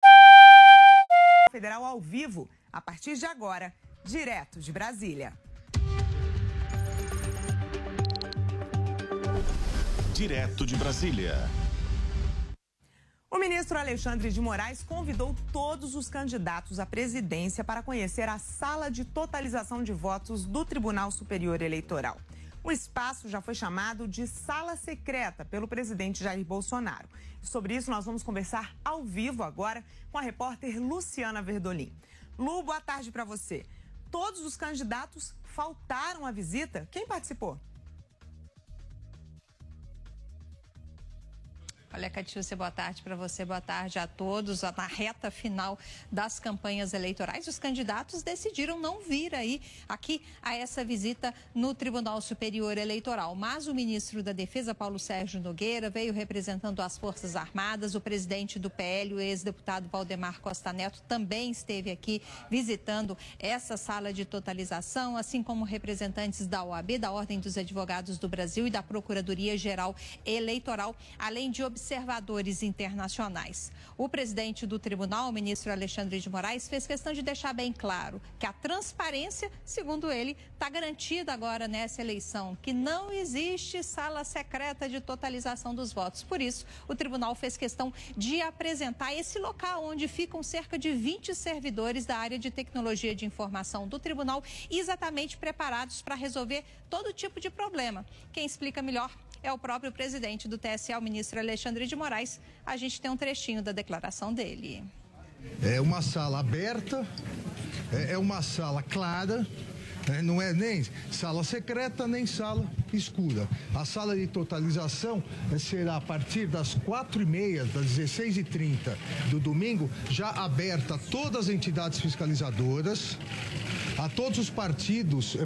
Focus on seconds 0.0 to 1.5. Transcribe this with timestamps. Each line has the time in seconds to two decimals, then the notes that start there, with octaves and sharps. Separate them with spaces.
0.03 G5
1.10 F5